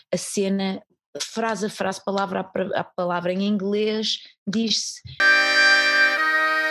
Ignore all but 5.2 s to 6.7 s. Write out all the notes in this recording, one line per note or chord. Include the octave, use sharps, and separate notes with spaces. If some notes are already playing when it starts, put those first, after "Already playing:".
Already playing: C4 D#4 G4 D5 G5
D#4 A#4 D#5 G5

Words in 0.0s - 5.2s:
a cena frase a frase, palavra a palavra. Em inglês diz-se